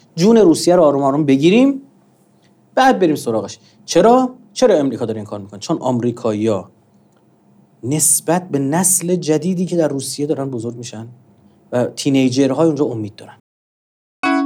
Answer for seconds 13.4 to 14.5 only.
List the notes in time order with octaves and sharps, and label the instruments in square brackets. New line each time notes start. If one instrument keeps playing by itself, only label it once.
[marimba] C#4 [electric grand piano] E4 F#5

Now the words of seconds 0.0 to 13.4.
جون روسیه رو آروم آروم بگیریم بعد بریم سراغش. چرا؟ چرا امریکا داره این کار می‌کنه؟ چون آمریکایی‌ها نسبت به نسل جدیدی که در روسیه دارن بزرگ میشن و تینیجرهای اونجا امید دارن.